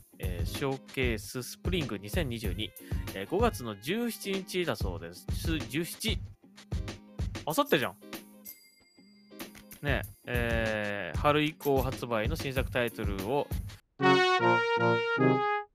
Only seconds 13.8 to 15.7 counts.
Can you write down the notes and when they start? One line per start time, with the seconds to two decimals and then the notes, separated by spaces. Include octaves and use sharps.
14.00 C#3 F#3 F#4
14.39 A#2 F3 A#4
14.78 A#2 F3 A#4
15.18 C3 D#3 F#3 G#4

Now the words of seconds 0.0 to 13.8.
えーショーケーススプリング2022、えー5月の17日だそうです。17。あさってじゃん。ねえ、えー春以降発売の新作タイトルを